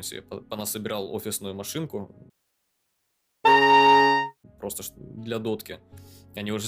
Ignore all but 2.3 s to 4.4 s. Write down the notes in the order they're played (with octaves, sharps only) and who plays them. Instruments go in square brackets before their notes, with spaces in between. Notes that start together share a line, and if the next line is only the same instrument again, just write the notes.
[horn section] C#3 G#4 A#5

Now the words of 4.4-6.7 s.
просто для дотки, они уже